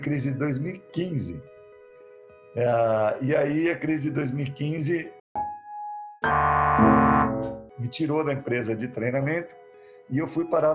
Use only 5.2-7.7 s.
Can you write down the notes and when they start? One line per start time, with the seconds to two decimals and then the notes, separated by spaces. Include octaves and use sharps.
5.35 G#5
6.24 D#2 D3 G6
6.79 C2 A2